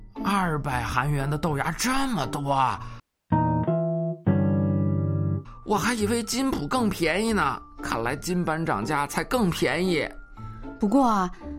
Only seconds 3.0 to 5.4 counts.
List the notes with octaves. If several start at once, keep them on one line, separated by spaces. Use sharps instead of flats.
E2 A#2 D#4 A#5
E3 F4 E5
G2 D3 E3 G3 C#4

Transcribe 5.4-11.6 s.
我还以为金普更便宜呢看来金板涨价才更便宜。不过啊